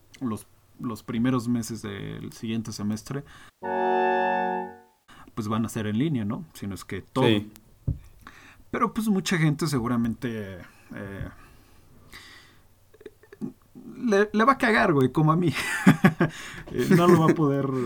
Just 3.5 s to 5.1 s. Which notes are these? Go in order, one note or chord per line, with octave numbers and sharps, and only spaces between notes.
F#2 F#3 A#3 F#5 G#5 A5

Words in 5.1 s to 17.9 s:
pues van a ser en línea, ¿no? Si no es que todo. Pero pues mucha gente seguramente eh, le, va a cagar, güey, como a mí. Eh, no lo va a poder